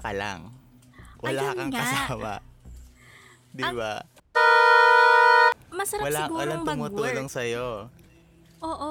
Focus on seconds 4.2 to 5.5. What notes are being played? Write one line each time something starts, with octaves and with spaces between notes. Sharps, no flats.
A#4 B4 D#5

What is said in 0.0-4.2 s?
ka lang. Wala Ayun kang nga. kasama. Di ba?